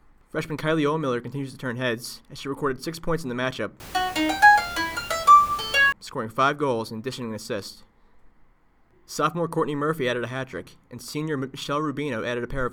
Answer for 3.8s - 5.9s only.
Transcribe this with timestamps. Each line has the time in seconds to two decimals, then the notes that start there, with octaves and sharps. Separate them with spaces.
3.95 F#4
4.16 D#4
4.29 G5
4.42 G#5
4.57 F5
4.76 E4
4.97 F6
5.10 E5
5.27 D6
5.59 A4
5.74 C#5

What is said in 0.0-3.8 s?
Freshman Kylie Ohlmiller continues to turn heads as she recorded six points in the matchup,